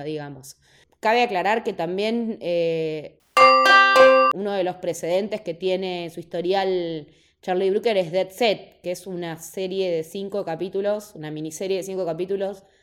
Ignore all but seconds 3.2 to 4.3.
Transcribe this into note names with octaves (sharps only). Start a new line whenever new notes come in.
C4 D6
G4
C4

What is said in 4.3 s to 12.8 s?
uno de los precedentes que tiene su historial Charlie Brooker es Dead Set, que es una serie de cinco capítulos, una miniserie de cinco capítulos